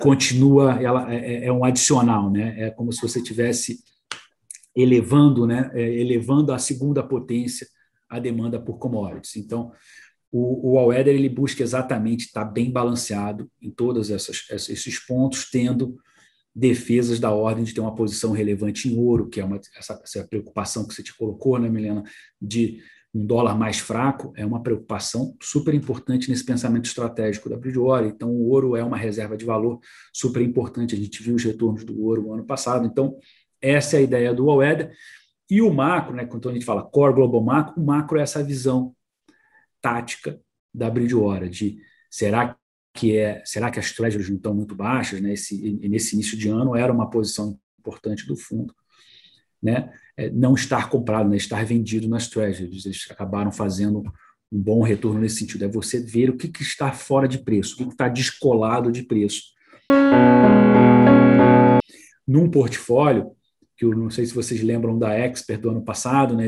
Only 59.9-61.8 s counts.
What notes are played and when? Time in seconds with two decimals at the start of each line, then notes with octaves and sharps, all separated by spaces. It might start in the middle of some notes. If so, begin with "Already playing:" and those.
Already playing: C#4
60.12 B2
60.43 G#3
60.74 B2
61.07 C#4
61.39 B2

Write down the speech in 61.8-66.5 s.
Num portfólio, que eu não sei se vocês lembram da Expert do ano passado, né?